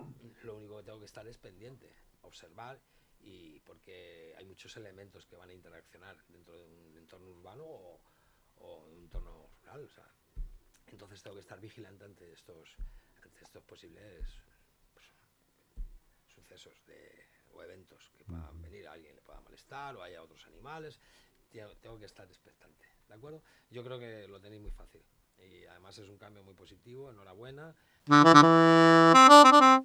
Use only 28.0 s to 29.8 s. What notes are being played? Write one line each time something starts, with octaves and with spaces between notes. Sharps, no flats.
D3
E3
D3
E3
C4
D4
C4
D4
C4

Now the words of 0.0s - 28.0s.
lo único que tengo que estar es pendiente, observar y porque hay muchos elementos que van a interaccionar dentro de un entorno urbano o, un entorno rural. entonces tengo que estar vigilante ante estos, ante estos posibles pues, sucesos de, o eventos que puedan venir, a alguien le pueda molestar o haya otros animales. Tengo, que estar expectante, ¿de acuerdo? Yo creo que lo tenéis muy fácil y además es un cambio muy positivo. Enhorabuena